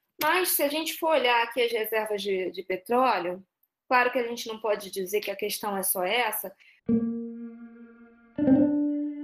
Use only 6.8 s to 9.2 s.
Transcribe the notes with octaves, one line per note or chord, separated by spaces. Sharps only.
A#3
D4
C4
D4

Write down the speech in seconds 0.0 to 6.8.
mas se a gente for olhar aqui as reservas de, de petróleo, claro que a gente não pode dizer que a questão é só essa,